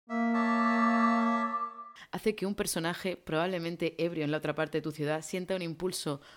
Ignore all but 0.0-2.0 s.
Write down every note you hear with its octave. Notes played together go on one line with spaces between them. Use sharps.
A#3 E5
C#5 E5 A5 D6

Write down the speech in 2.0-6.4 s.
hace que un personaje, probablemente ebrio en la otra parte de tu ciudad, sienta un impulso